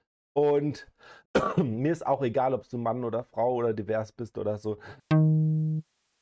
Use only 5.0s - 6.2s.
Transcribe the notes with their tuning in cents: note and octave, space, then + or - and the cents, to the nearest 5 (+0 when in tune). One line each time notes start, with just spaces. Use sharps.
D#3 +5